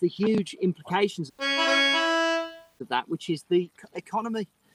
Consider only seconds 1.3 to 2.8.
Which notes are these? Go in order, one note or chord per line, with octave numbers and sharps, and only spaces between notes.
C#4
E4
C#4
E4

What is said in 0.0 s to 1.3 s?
the huge implications